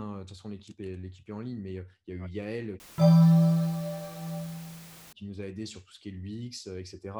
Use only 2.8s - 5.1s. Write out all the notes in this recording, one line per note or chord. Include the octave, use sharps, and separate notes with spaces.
E3 D5 G5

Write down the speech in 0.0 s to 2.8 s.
Hein. De toute façon, l'équipe est, est, en ligne, mais euh, il y a eu Yael